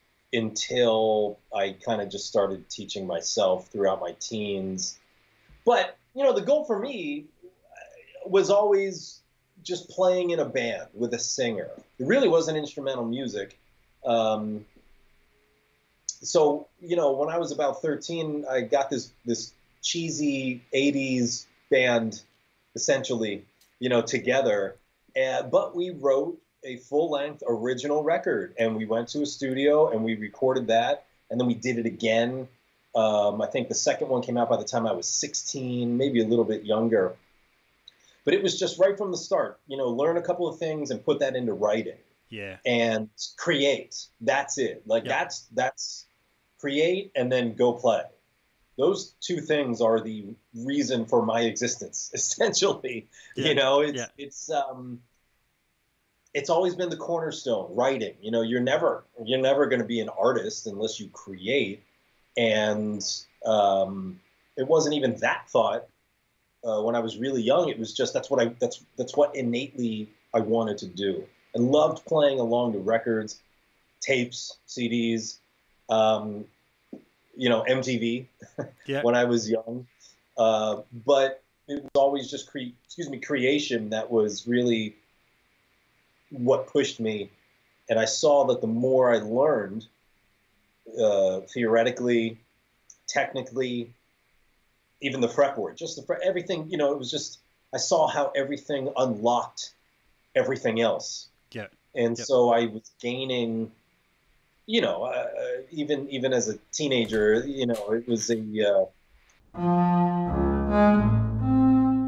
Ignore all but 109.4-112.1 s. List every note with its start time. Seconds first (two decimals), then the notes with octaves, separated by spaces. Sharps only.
109.55 F3
110.27 C#2
110.70 G#3
110.99 A1
111.40 C4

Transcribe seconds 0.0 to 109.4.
until I kind of just started teaching myself throughout my teens. But, you know, the goal for me was always just playing in a band with a singer. It really wasn't instrumental music. Um, so you know, when I was about 13, I got this this cheesy 80s band, essentially, you know, together. But we wrote a full length original record, and we went to a studio and we recorded that, and then we did it again. Um, I think the second one came out by the time I was 16, maybe a little bit younger. But it was just right from the start, you know, learn a couple of things and put that into writing. Yeah. And create. That's it. Like yeah. that's that's create and then go play. Those two things are the reason for my existence, essentially. Yeah. You know, it's yeah. it's um, it's always been the cornerstone. Writing. You know, you're never you're never going to be an artist unless you create. And um, it wasn't even that thought uh, when I was really young. It was just that's what I that's that's what innately I wanted to do. I loved playing along to records, tapes, CDs um, you know, MTV when I was young. Uh, but it was always just cre- excuse me creation that was really what pushed me, and I saw that the more I learned uh, theoretically, technically, even the fretboard, just the fret, everything. You know, it was just I saw how everything unlocked everything else. Yeah. And yep. so I was gaining you know, uh, even even as a teenager, you know, it was a, uh,